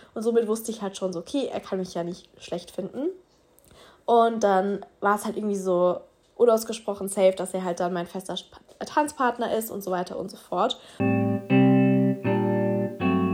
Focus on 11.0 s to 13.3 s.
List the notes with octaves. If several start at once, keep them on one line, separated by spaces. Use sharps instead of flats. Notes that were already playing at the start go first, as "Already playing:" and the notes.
Already playing: A2 G3 C4
C3 G3 C4
A#2 G3 D4
G2 F#3 A3 C4 F#4